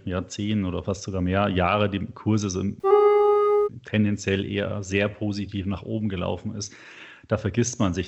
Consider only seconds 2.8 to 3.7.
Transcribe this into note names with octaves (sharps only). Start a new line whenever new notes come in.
G4
G#4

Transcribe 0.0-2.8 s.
Jahrzehnte oder fast sogar mehr Jahre die Kurse so